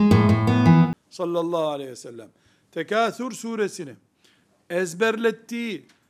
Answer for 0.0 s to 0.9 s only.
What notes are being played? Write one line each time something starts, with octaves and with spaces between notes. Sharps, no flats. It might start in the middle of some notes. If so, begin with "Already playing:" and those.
Already playing: G#3
A2
A2
B3
E3